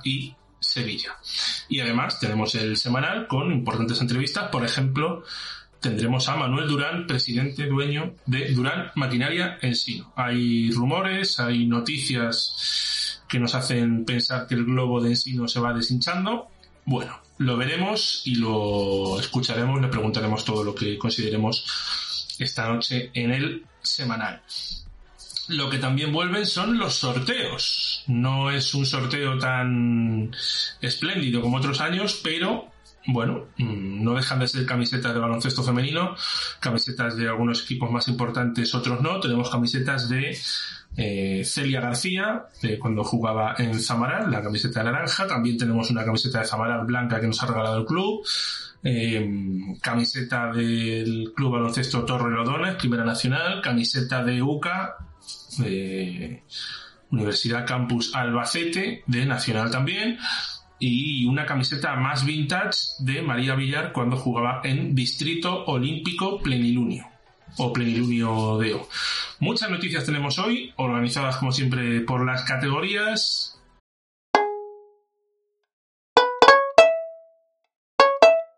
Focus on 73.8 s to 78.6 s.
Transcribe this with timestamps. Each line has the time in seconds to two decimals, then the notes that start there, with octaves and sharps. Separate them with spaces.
74.35 G#4
76.17 B4
76.42 B4
76.48 C#5
76.78 E5
78.00 C#5
78.22 E5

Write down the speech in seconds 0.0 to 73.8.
y Sevilla. Y además tenemos el semanal con importantes entrevistas, por ejemplo, tendremos a Manuel Durán, presidente dueño de Durán Maquinaria Ensino. Hay rumores, hay noticias que nos hacen pensar que el globo de Ensino se va deshinchando. Bueno, lo veremos y lo escucharemos, le preguntaremos todo lo que consideremos esta noche en el semanal. Lo que también vuelven son los sorteos. No es un sorteo tan espléndido como otros años, pero bueno, mm, no dejan de ser camisetas de baloncesto femenino, camisetas de algunos equipos más importantes, otros no. Tenemos camisetas de eh, Celia García, de cuando jugaba en Zamaral, la camiseta naranja. También tenemos una camiseta de Zamaral blanca que nos ha regalado el club. Eh, camiseta del Club Baloncesto Torre Lodones, Primera Nacional. Camiseta de UCA, de Universidad Campus Albacete, de Nacional también, y una camiseta más vintage de María Villar cuando jugaba en Distrito Olímpico Plenilunio o Plenilunio Deo. Muchas noticias tenemos hoy, organizadas como siempre por las categorías